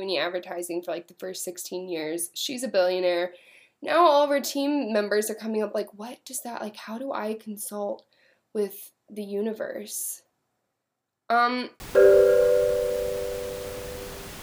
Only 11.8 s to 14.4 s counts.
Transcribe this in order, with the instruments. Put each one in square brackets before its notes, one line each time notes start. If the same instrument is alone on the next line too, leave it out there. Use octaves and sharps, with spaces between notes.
[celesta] G4 B4 C5 D5